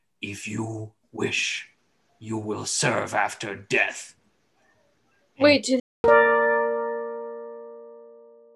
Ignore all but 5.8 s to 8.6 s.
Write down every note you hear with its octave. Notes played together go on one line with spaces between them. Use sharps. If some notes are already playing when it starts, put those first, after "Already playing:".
A#4 D5